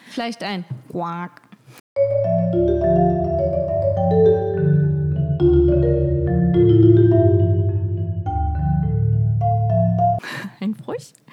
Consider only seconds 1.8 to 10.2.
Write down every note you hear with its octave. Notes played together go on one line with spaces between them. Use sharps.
A2 C#5
D5
F3 E5
D5
D2 F4
G4
D3 F3 E5
F5
E2 E5
E5
E3 C#5
D5
G2 E5
C#5
F3 G5
A4
F2 G4
D3 F3
E2
C#3 E3
D2 F4
F4
C#3 E3 D5
A#4
E2
C#3 F3
A2 F4
E4
E3 F4
G4
G2 E5
E3
F2
E3
D2 G5
D3 F3
A2
E3
A2 F5
F3 E5
F5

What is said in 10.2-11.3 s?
Ein Frosch?